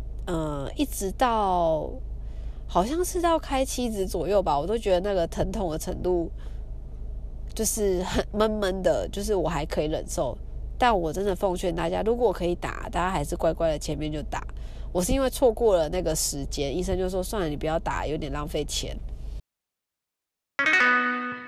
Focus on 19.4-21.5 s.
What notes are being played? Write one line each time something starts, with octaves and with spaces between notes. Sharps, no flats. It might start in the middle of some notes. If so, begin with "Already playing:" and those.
C#4
D#4
F#4
B3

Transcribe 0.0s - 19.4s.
呃一直到好像是到开七指左右吧，我都觉得那个疼痛的程度就是很闷闷的，就是我还可以忍受。但我真的奉劝大家，如果可以打，大家还是乖乖的前面就打。我是因为错过了那个时间，医生就说算了，你不要打，有点浪费钱，